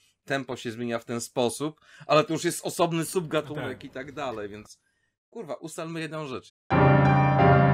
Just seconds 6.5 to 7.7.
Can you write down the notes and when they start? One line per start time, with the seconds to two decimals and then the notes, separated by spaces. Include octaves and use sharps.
6.70 F2 C#3 G3 D4 G5
7.05 G5
7.39 F2 C#3 G3 F5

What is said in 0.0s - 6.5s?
tempo się zmienia w ten sposób, ale to już jest osobny subgatunek Tak. i tak dalej, więc kurwa, ustalmy jedną rzecz.